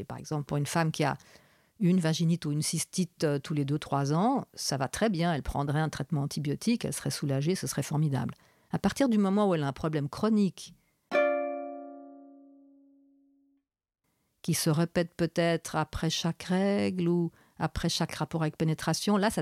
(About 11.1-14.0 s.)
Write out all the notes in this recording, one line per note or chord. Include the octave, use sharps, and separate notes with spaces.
C#4 F4 D5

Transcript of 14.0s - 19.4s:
qui se répète peut-être après chaque règle ou après chaque rapport avec pénétration, là, ça